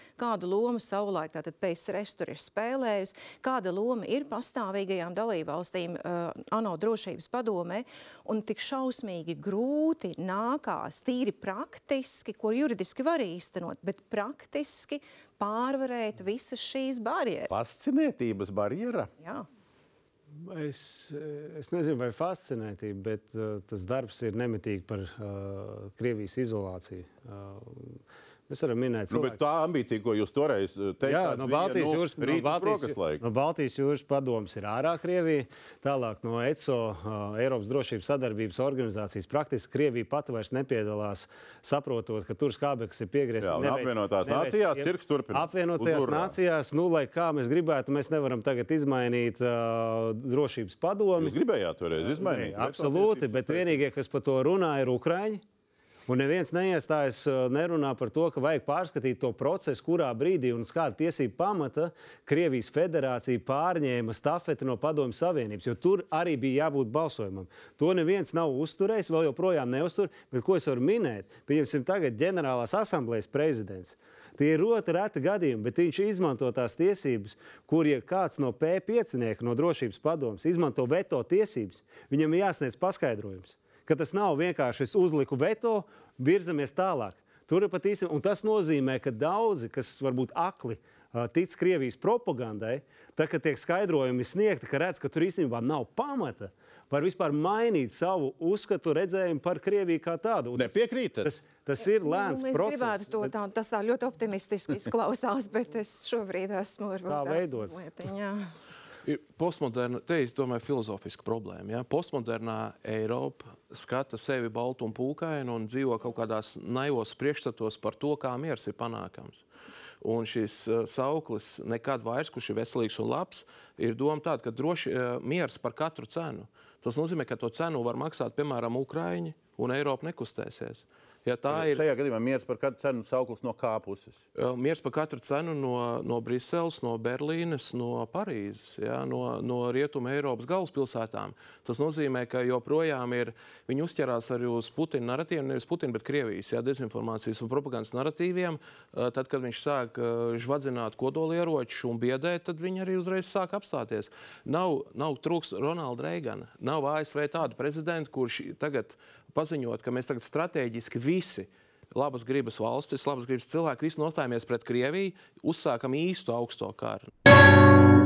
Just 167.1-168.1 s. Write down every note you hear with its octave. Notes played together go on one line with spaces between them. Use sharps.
G2 B2 C#5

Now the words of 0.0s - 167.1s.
kādu lomu savulaik tātad PSRS tur ir spēlējusi, kāda loma ir pastāvīgajām dalībvalstīm uh, ANO drošības padomē, un tik šausmīgi grūti nākās tīri praktiski, ko juridiski var īstenot, bet praktiski pārvarēt visas šīs barjeras. Fascinētības barjera? Jā. Es, es nezinu, vai fascinētība, bet uh, tas darbs ir nemitīgi par uh, Krievijas izolāciju. Uh, Mēs varam minēt, nu, tā ambīcija, ko jūs toreiz uh, teicāt, Jā, no Baltijas jūras, no Baltijas, no Baltijas jūras padomas ir ārā Krievija. Tālāk no ECO, uh, Eiropas drošības sadarbības organizācijas, praktiski Krievija pati vairs nepiedalās, saprotot, ka tur skābeklis ir piegriezts. Apvienotās neveic, nācijās cirks turpina. Apvienotajās nācijās, nu, lai kā mēs gribētu, mēs nevaram tagad izmainīt uh, drošības padomi. Jūs gribējāt toreiz izmainīt? Absolūti, bet vienīgie, kas par to runā, ir Ukraiņi. Un neviens neiestājas, nerunā par to, ka vajag pārskatīt to procesu, kurā brīdī un uz kāda tiesība pamata Krievijas federācija pārņēma stafeti no Padomju Savienības, jo tur arī bija jābūt balsojumam. To neviens nav uzturējis, vēl joprojām neuztur, bet ko es varu minēt? Pieņemsim tagad ģenerālās asamblējas prezidents. Tie ir ļoti reti gadījumi, bet viņš izmanto tās tiesības, kur, ja kāds no P5 no drošības padomus izmanto veto tiesības, viņam ir jāsniedz paskaidrojums. Ka tas nav vienkārši es uzliku veto, virzamies tālāk. Tur ir pat īstenībā, un tas nozīmē, ka daudzi, kas varbūt akli tic Krievijas propagandai, tad, kad tiek skaidrojumi sniegti, ka redz, ka tur īstenībā nav pamata, var vispār mainīt savu uzskatu, redzējumu par Krieviju kā tādu. Nepiekrītat? Tas, tas ir lēns nu, es process. gribētu to tā, tas tā ļoti optimistiski izklausās, bet es šobrīd esmu varbūt Kā tāds veidots? jā. Ir postmoderna, te ir tomēr filozofiska problēma. Ja? Postmodernā Eiropa skata sevi baltu un pūkainu un dzīvo kaut kādās naivos priekšstatos par to, kā miers ir panākams. Un šis uh, sauklis nekad vairs, kurš ir veselīgs un labs, ir doma tāda, ka droši uh, miers par katru cenu. Tas nozīmē, ka to cenu var maksāt, piemēram, Ukraiņi, un Eiropa nekustēsies. Ja tā ir Šajā gadījumā miers par katru cenu sauklis no kā puses. Miers par katru cenu no, no Briseles, no Berlīnes, no Parīzes, ja, no, no Rietumē Eiropas galvaspilsētām. Tas nozīmē, ka joprojām ir, viņi uzķerās arī uz Putina narratīviem, nevis Putina, bet Krievijas ja, dezinformācijas un propagandas narratīviem. Tad, kad viņš sāk žvadzināt kodolieročus un biedēt, tad viņi arī uzreiz sāk apstāties. Nav, nav trūks Ronalda Reigana, nav ASV tāda prezidenta, kurš tagad paziņot, ka mēs tagad strateģiski visi labas gribas valstis, labas gribas cilvēki, visi nostājamies pret Krieviju, uzsākam īstu augsto karu.